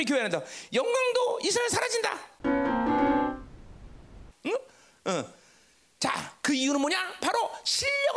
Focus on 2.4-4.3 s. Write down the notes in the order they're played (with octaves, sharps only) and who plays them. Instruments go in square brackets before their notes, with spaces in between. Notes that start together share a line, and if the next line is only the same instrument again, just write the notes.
[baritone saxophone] F3 [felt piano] B3 C#4
[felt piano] A#3 C4
[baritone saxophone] B2 [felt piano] C4 D4
[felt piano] C#4
C4 D4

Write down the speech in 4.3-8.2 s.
응? 어. 자, 그 이유는 뭐냐? 바로 실력